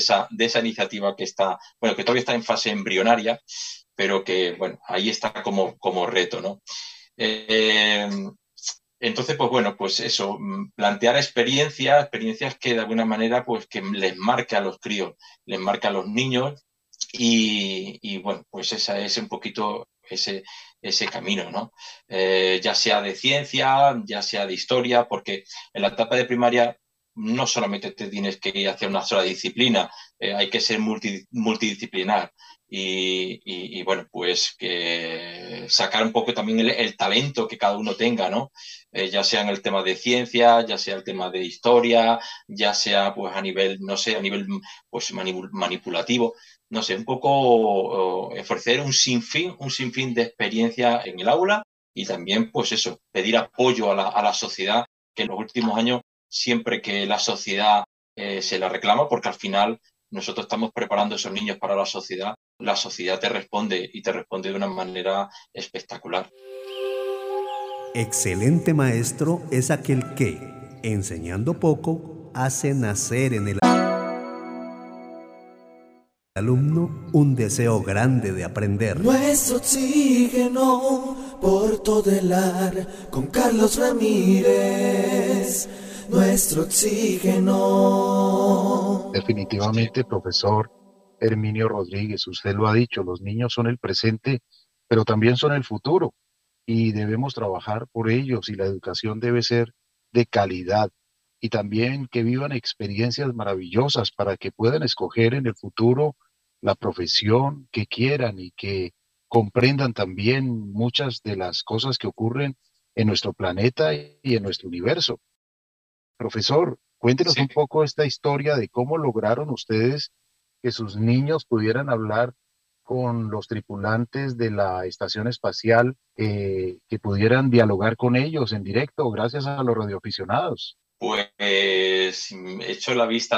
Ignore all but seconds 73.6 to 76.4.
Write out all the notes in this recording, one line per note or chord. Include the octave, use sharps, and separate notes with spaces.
F#3 B3 E4 E5 C#7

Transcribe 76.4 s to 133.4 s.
alumno un deseo grande de aprender. Nuestro oxígeno por todo el ar con Carlos Ramírez nuestro oxígeno. Definitivamente, profesor Herminio Rodríguez, usted lo ha dicho, los niños son el presente, pero también son el futuro y debemos trabajar por ellos y la educación debe ser de calidad y también que vivan experiencias maravillosas para que puedan escoger en el futuro la profesión que quieran y que comprendan también muchas de las cosas que ocurren en nuestro planeta y en nuestro universo. Profesor, cuéntenos un poco esta historia de cómo lograron ustedes que sus niños pudieran hablar con los tripulantes de la estación espacial, eh, que pudieran dialogar con ellos en directo gracias a los radioaficionados. Pues hecho la vista